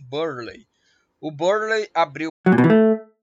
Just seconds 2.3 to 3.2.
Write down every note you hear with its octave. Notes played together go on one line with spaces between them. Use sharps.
F#3
A#2
B2
E3
A3